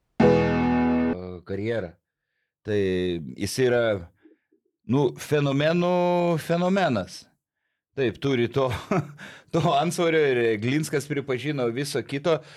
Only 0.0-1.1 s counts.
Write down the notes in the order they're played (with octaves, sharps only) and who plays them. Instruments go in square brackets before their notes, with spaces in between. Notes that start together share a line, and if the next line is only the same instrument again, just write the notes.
[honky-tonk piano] E2 B2 G#3 B3